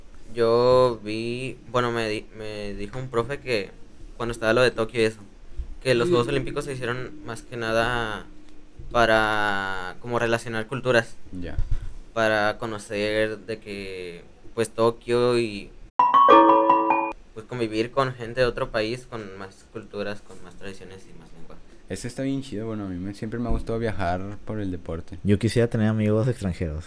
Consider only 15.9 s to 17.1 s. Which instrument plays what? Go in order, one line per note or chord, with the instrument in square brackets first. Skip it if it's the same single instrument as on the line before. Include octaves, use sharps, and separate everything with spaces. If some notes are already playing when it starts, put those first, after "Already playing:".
[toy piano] B5
C#6
E4 A4 C#5 D6
B5
B5
A5